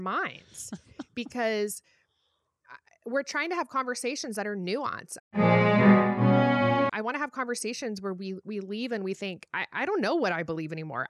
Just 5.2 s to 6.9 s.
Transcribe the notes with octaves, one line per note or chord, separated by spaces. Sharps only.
A#2 F3 G#3
B2 G3
B2 G3 C#4
A#2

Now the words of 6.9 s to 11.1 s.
I want to have conversations where we we leave and we think, I, I don't know what I believe anymore.